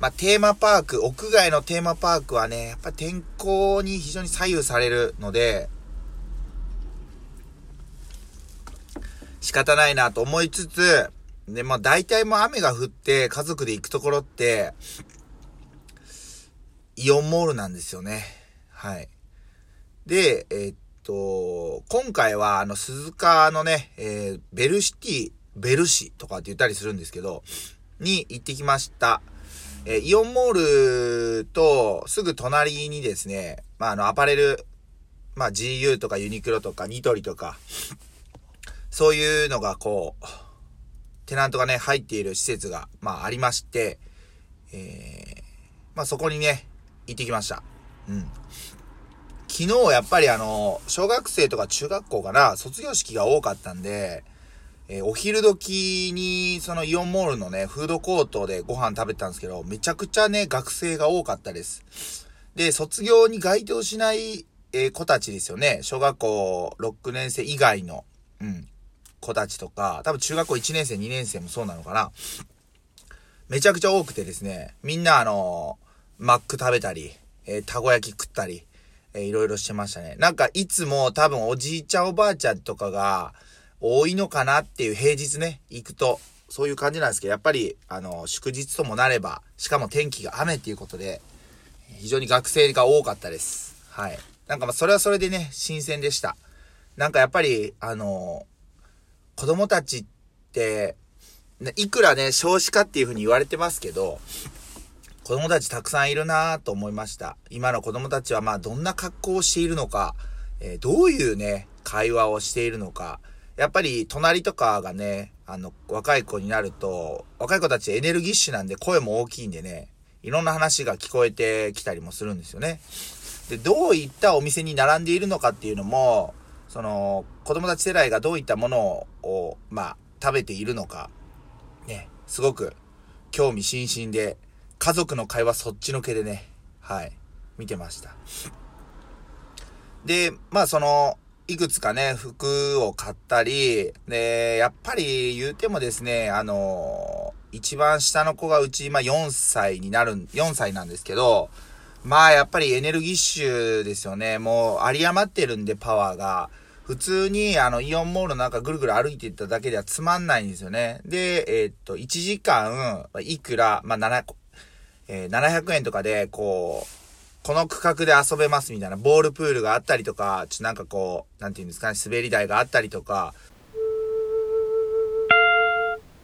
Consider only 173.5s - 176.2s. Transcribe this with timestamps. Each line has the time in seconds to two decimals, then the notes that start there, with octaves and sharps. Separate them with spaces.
173.74 A4
175.31 F5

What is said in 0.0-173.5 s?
まあテーマパーク、屋外のテーマパークはね、やっぱ天候に非常に左右されるので、仕方ないなと思いつつ、で、まあ大体もう雨が降って家族で行くところって、イオンモールなんですよね。はい。で、えーっと、今回はあの鈴鹿のね、えーベルシティ、ベルシとかって言ったりするんですけど、に行ってきました。えーイオンモールとすぐ隣にですね、まああのアパレル、まあ GU とかユニクロとかニトリとか、そういうのがこう、テナントがね、入っている施設が、まあありまして、えー、まあそこにね、行ってきました。うん。昨日やっぱりあの、小学生とか中学校かな、卒業式が多かったんで、えーお昼時に、そのイオンモールのね、フードコートでご飯食べてたんですけど、めちゃくちゃね、学生が多かったです。で、卒業に該当しない、えー子たちですよね。小学校6年生以外の、うん、子たちとか、多分中学校1年生、2年生もそうなのかな。めちゃくちゃ多くてですね、みんなあのマック食べたり、えーたこ焼き食ったり、えーいろいろしてましたね。なんかいつも多分おじいちゃんおばあちゃんとかが多いのかなっていう平日ね、行くと、そういう感じなんですけど、やっぱり、あの、祝日ともなれば、しかも天気が雨っていうことで、非常に学生が多かったです。はい。なんかまあそれはそれでね、新鮮でした。なんかやっぱり、あの、子供たちって、いくらね、少子化っていう風に言われてますけど、子供たちたくさんいるなぁと思いました。今の子供たちはまあどんな格好をしているのか、えーどういうね、会話をしているのか、やっぱり隣とかがね、あの、若い子になると、若い子たちエネルギッシュなんで声も大きいんでね、いろんな話が聞こえてきたりもするんですよね。で、どういったお店に並んでいるのかっていうのも、その、子供たち世代がどういったものを、まあ、食べているのか、ね、すごく興味津々で、家族の会話そっちのけでね、はい、見てました。で、まあその、いくつかね、服を買ったり、で、やっぱり言うてもですね、あの、一番下の子がうち、ま4歳になる、4歳なんですけど、まあやっぱりエネルギッシュですよね。もう有り余ってるんでパワーが。普通にあのイオンモールの中ぐるぐる歩いていっただけではつまんないんですよね。で、えーっと、1時間いくら、まあ7個、えー700円とかで、こう、この区画で遊べますみたいな、ボールプールがあったりとか、ちょなんかこう、なんていうんですかね、滑り台があったりとか、